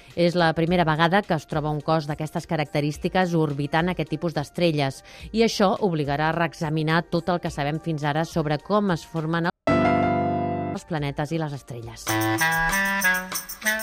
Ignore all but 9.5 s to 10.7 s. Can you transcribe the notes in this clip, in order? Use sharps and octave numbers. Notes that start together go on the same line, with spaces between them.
G2 D3 F3 B3 F4 E5
F5
F5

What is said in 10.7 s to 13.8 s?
els planetes i les estrelles.